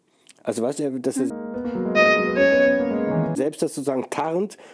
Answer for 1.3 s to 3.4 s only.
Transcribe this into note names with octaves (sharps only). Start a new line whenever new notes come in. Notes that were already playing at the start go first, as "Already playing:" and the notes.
Already playing: G#3 A#3 D#4
B3
A#3
F#3
G#3
F#3 D#5
G#3
F#3
B3
C#4 C#5
B3
B3
A#3
G#3
D#3
E3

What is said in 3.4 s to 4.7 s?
selbst das sozusagen tarnt,